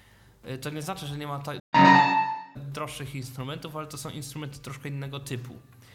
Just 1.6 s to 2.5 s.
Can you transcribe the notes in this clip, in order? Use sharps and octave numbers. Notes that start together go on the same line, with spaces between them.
F2 C#3 F#3 A#5
A#5
A5